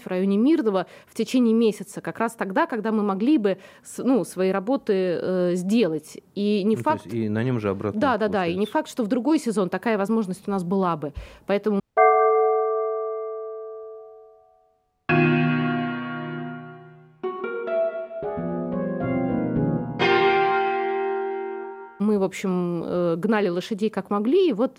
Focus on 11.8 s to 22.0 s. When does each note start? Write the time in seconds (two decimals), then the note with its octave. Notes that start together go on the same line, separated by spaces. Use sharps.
11.97 A4 E5 F#5 D6 G6 C7
15.09 B2 D#3 F4 G#6 D#7 E7
17.23 F#4
17.44 A#4
17.67 E5
18.23 G#4 D5 F#5
18.37 F3 B3
18.72 G3 C5 C#5
19.00 B2 F3 C4 E4 C#5 F5
19.29 A#3 D#4 B4
19.56 B2 D#3 F3 B3 C#4 G#4
19.99 A#3 F4 G4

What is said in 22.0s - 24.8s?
мы, в общем, э, гнали лошадей как могли, и вот